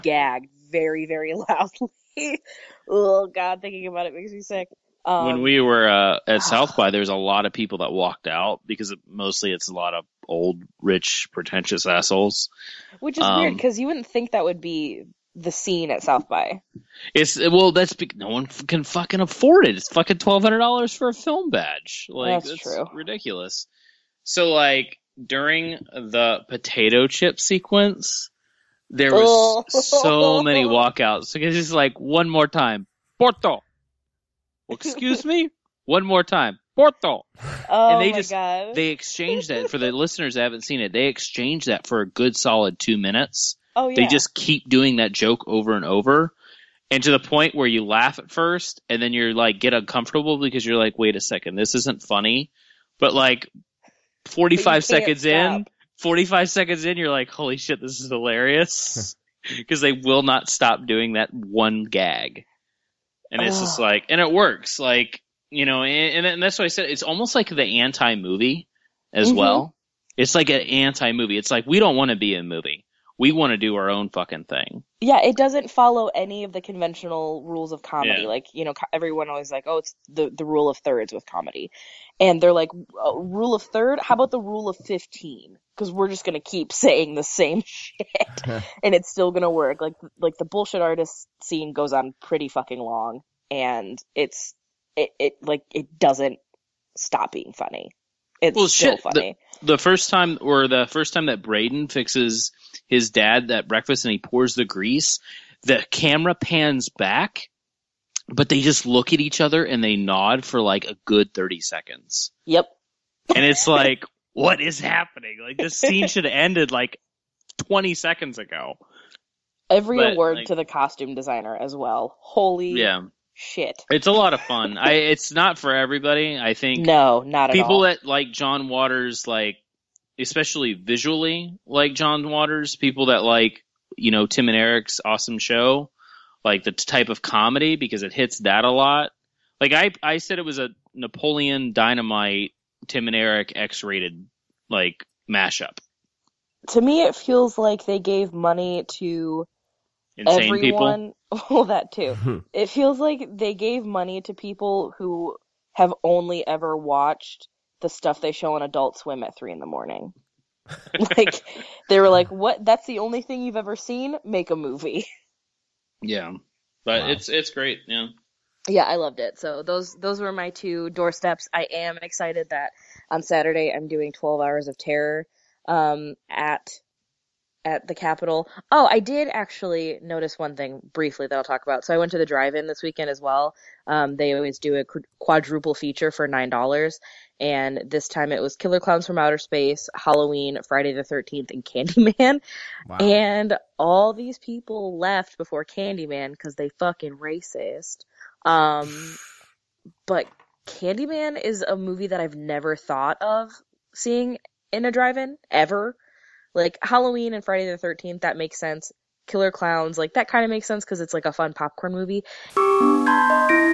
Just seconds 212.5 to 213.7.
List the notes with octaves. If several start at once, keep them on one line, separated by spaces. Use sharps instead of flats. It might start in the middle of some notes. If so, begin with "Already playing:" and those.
G4 C#6 D6 E6
B3 D4
A5 B5 C6 G6 G#6
D#5
E4 A#6 D7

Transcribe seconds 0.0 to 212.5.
I gagged very very loudly. oh god, thinking about it makes me sick. Um, when we were uh, at South by, there's a lot of people that walked out because it, mostly it's a lot of old, rich, pretentious assholes. which is weird um, because you wouldn't think that would be the scene at South by. It's well, that's bec- no one f- can fucking afford it. It's fucking twelve hundred dollars for a film badge. Like That's it's true. ridiculous. So like during the potato chip sequence, there was Oh. so many walkouts because it's like one more time, Porto. Excuse me, one more time, Porto. Oh they my just- god! They exchanged that for the listeners that haven't seen it. They exchanged that for a good solid two minutes. oh yeah. They just keep doing that joke over and over. And to the point where you laugh at first and then you're like get uncomfortable because you're like, wait a second, this isn't funny. But like 45 you can't seconds in, 45 seconds in, you're like, holy shit, this is hilarious. Because they will not stop doing that one gag. And it's just like, and it works. Like, you know, and, and that's why I said it's almost like the anti movie as Mhm. well. It's like an anti movie. It's like we don't want to be a movie. We want to do our own fucking thing. Yeah, it doesn't follow any of the conventional rules of comedy. Yeah. Like, you know, everyone always like, oh, it's the, the rule of thirds with comedy. And they're like, uh, rule of third? How about the rule of 15? Because we're just going to keep saying the same shit. and it's still going to work. Like, like the bullshit artist scene goes on pretty fucking long. And it's, it, it, like, it doesn't stop being funny. It's Well, still shit, the- funny. The first time, or the first time that Braden fixes his dad that breakfast and he pours the grease, the camera pans back, but they just look at each other and they nod for like a good 30 seconds. Yep. And it's like, what is happening? Like this scene should have ended like 20 seconds ago. Every But, award like- to the costume designer as well. Holy Yeah. Shit. It's a lot of fun. I, it's not for everybody. I think No, not at people all. that like John Waters, like especially visually like John Waters, people that like you know Tim and Eric's awesome show, like the type of comedy because it hits that a lot. Like I, I said it was a Napoleon Dynamite Tim and Eric X-rated like mashup. to me, it feels like they gave money to Insane people. Everyone. Well, that too. It feels like they gave money to people who have only ever watched the stuff they show on Adult Swim at three in the morning. like they were like, "What? That's the only thing you've ever seen? Make a movie." Yeah, but Wow. it's it's great. Yeah. Yeah, I loved it. So those those were my two doorsteps. I am excited that on Saturday I'm doing 12 hours of terror um at at the Capitol. Oh, I did actually notice one thing briefly that I'll talk about. So I went to the drive-in this weekend as well. Um they always do a quadruple feature for $9 and this time it was Killer Clowns from Outer Space, Halloween, Friday the 13th and Candyman. Wow. And all these people left before Candyman because they fucking racist. Um, but Candyman is a movie that I've never thought of seeing in a drive-in ever. Like Halloween and Friday the 13th, that makes sense. Killer Clowns, like that kind of makes sense because it's like a fun popcorn movie.